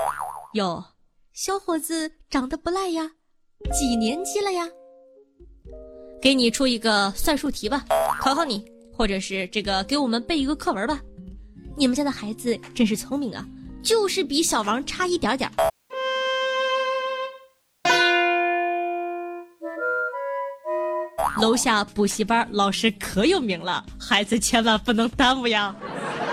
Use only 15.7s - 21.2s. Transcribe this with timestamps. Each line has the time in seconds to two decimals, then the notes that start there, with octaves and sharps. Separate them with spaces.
15.94 C5
17.85 F4 B4
19.62 E4 D5
19.78 B4 D#5 F6
20.13 C#5 B5
20.65 F4 D#5 B5